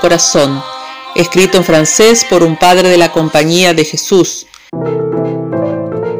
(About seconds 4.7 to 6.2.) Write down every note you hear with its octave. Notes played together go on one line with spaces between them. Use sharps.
C3 E3
A#4
A4
A4
C3 E3 A4
A2 E3 C5
D5
C5
A#2 F3 A4
A#4